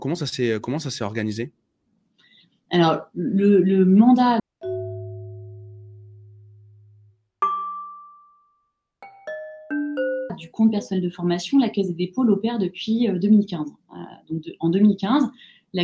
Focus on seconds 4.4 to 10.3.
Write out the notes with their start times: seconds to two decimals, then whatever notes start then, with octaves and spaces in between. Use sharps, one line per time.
4.61 G#2 F#4 E5
7.42 D6
9.02 G5
9.27 D#5
9.71 D4
9.97 C5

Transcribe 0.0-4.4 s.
Comment ça s'est, comment ça s'est organisé? Alors, le, mandat